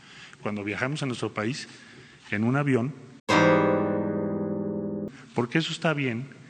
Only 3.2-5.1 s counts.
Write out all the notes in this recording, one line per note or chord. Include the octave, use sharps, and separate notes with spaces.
E2 G#2 G3 C5 C#5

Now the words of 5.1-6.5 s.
Porque eso está bien